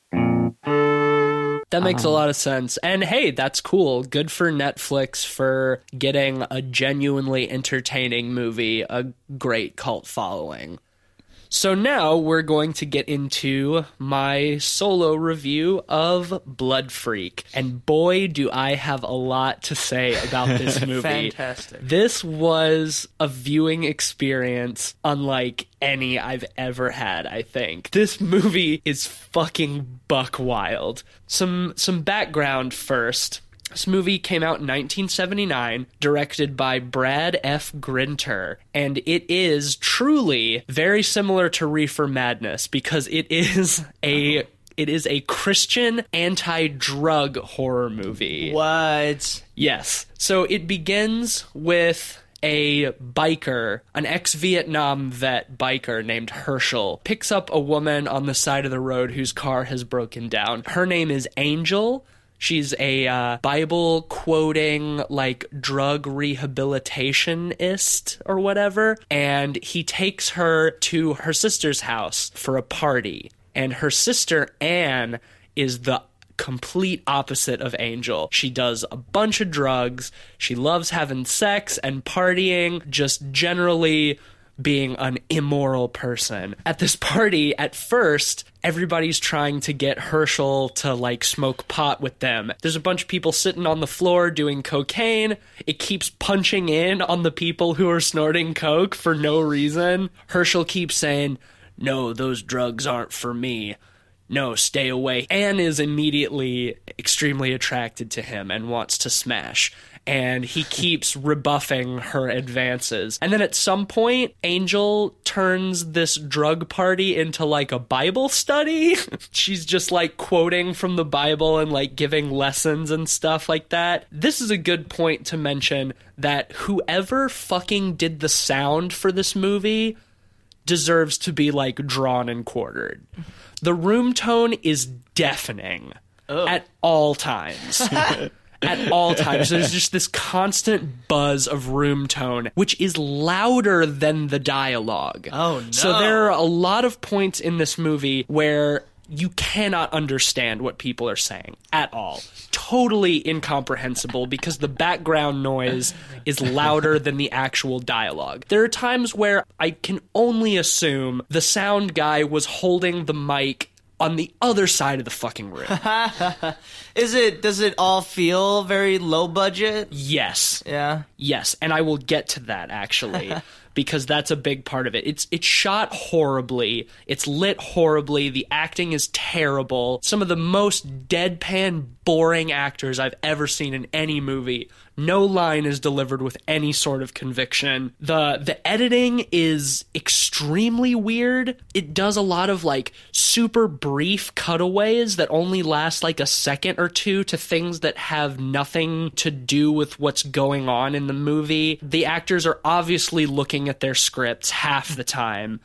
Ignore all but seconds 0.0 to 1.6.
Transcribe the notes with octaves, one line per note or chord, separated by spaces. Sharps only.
F2 A#2
D3 A4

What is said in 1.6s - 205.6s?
That makes a Um, lot of sense. And hey, that's cool. Good for Netflix for getting a genuinely entertaining movie a great cult following. So now we're going to get into my solo review of Blood Freak. And boy, do I have a lot to say about this movie. Fantastic. This was a viewing experience unlike any I've ever had, I think. This movie is fucking buck wild. Some some background first. This movie came out in 1979, directed by Brad F. Grinter, and it is truly very similar to Reefer Madness because it is a it is a Christian anti-drug horror movie. What? Yes. So it begins with a biker, an ex Vietnam vet biker named Herschel, picks up a woman on the side of the road whose car has broken down. Her name is Angel. She's a uh, Bible quoting, like, drug rehabilitationist or whatever. And he takes her to her sister's house for a party. And her sister, Anne, is the complete opposite of Angel. She does a bunch of drugs. She loves having sex and partying, just generally being an immoral person. At this party, at first, everybody's trying to get Herschel to like smoke pot with them. There's a bunch of people sitting on the floor doing cocaine. It keeps punching in on the people who are snorting coke for no reason. Herschel keeps saying, No, those drugs aren't for me no, stay away. Anne is immediately extremely attracted to him and wants to smash. And he keeps rebuffing her advances. And then at some point, Angel turns this drug party into like a Bible study. She's just like quoting from the Bible and like giving lessons and stuff like that. This is a good point to mention that whoever fucking did the sound for this movie deserves to be like drawn and quartered. The room tone is deafening at all times. at all times. There's just this constant buzz of room tone, which is louder than the dialogue. Oh, no. So there are a lot of points in this movie where you cannot understand what people are saying at all. Totally incomprehensible because the background noise is louder than the actual dialogue. There are times where I can only assume the sound guy was holding the mic on the other side of the fucking room. Is it? Does it all feel very low budget? yes. Yeah. Yes, and I will get to that actually because that's a big part of it. It's it's shot horribly, it's lit horribly, the acting is terrible. Some of the most deadpan boring actors I've ever seen in any movie. No line is delivered with any sort of conviction. The the editing is extremely weird. It does a lot of like super brief cutaways that only last like a second or two to things that have nothing to do with what's going on in the movie. The actors are obviously looking at their scripts half the time.